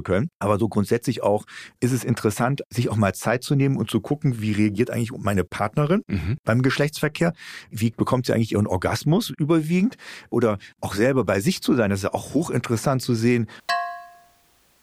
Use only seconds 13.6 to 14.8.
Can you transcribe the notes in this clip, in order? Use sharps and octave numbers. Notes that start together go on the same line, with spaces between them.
F5 C6 C#6 G#6 A#6 E7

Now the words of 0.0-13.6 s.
können. Aber so grundsätzlich auch ist es interessant, sich auch mal Zeit zu nehmen und zu gucken, wie reagiert eigentlich meine Partnerin mhm. beim Geschlechtsverkehr? Wie bekommt sie eigentlich ihren Orgasmus überwiegend? Oder auch selber bei sich zu sein. Das ist ja auch hochinteressant zu sehen,